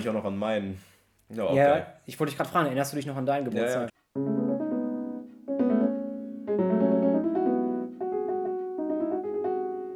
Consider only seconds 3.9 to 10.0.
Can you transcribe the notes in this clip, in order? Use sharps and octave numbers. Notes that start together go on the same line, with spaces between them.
C#3
A3
B3
C#4
D#4
B3
C#4
B3
A3
C#4
G#3
F#3
A3
C#4
C#4
C#4
D#4
E4
F#4
B3
F#4
G#4
F#4
F#4
D#4
D#4
E4
F#4
G#4
G#4
F#4